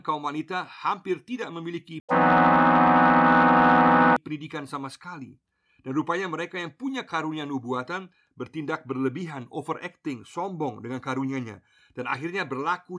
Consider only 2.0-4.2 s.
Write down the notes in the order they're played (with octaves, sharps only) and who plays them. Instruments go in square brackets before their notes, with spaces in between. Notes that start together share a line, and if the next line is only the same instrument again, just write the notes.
[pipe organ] E3 F#3 B3 C4 D#4